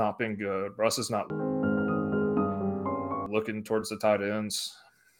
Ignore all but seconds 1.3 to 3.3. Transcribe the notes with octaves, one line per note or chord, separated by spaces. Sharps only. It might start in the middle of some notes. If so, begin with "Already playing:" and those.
Already playing: D#3 G#3 F6
C4
G#2 F6
F6
D#3 D#6
G#3 F6
G2 D#6
G3
C#4 C6
C#6